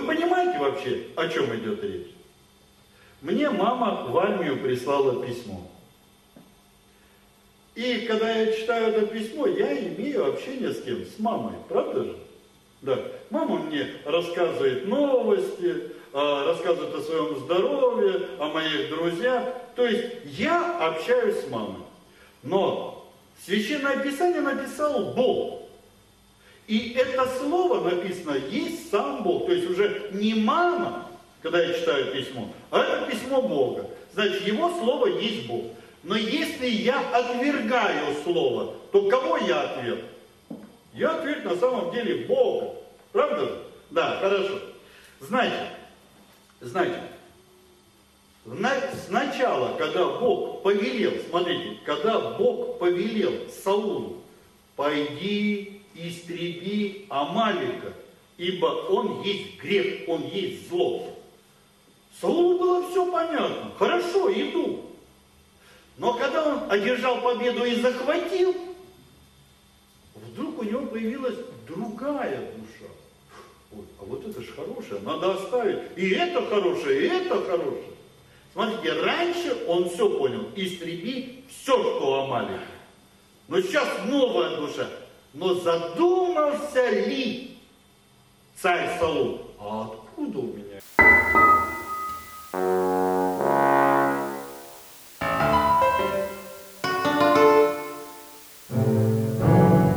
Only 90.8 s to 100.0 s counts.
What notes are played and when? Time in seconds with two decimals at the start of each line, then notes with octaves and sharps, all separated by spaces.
90.99 B6
91.35 D#6
92.54 F#2
93.37 C#2
95.21 A1
95.40 D2
95.53 B5
95.82 C5
95.99 G3
96.84 F#4
97.05 D4
97.20 F4
97.35 A4
98.72 A2 C3
99.41 F#1 F#2 A#2 D3 E3 F#3